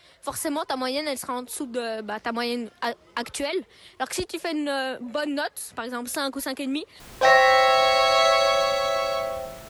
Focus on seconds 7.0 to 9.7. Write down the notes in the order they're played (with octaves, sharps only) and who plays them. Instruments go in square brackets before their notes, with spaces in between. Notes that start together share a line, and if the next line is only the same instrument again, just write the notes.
[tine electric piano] C5 G5 A#6 [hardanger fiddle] C#5 E5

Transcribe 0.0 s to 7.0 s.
forcément ta moyenne elle sera en dessous de bah, ta moyenne a- actuelle. Alors que si tu fais une euh, bonne note, par exemple 5 ou 5,5,